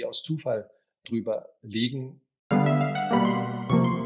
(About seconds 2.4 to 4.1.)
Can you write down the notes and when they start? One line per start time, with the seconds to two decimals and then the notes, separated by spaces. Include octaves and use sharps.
2.51 D3 G3 B3 F5
2.66 E5
2.81 F5
2.95 F#5
3.11 B2 G3 A#3 B5
3.25 C6
3.70 C3 F3 A#3 C#6
3.84 C6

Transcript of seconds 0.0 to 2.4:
aus Zufall drüber liegen.